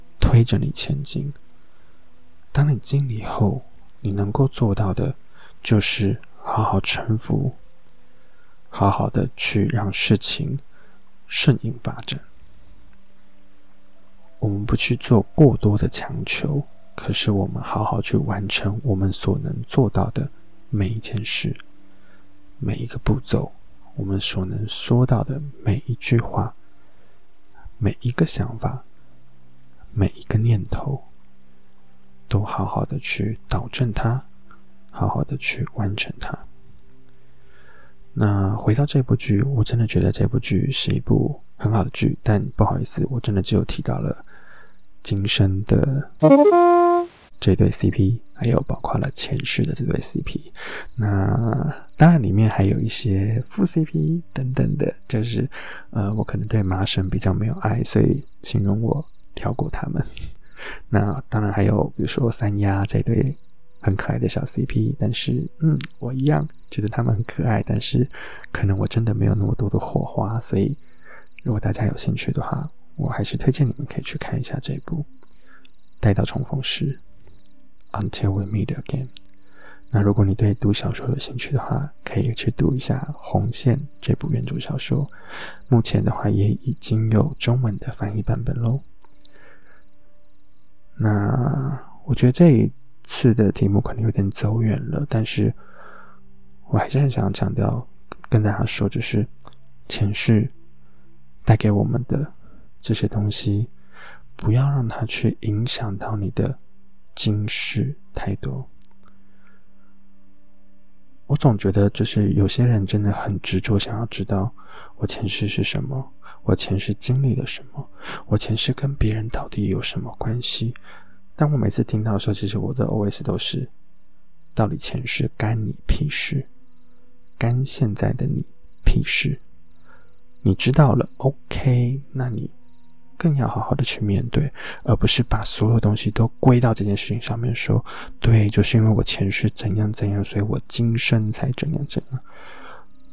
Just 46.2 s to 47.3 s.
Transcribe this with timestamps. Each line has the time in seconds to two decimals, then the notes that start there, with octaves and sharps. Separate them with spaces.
46.22 D#3
46.30 C#4
46.37 D4
46.44 G#4
46.51 F4